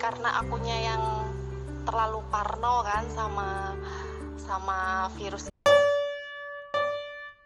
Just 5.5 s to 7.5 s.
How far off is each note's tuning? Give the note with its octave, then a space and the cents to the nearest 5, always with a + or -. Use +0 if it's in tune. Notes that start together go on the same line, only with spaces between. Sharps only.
D5 -40
D5 -20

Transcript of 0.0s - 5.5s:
karena akunya yang terlalu parno kan sama sama virus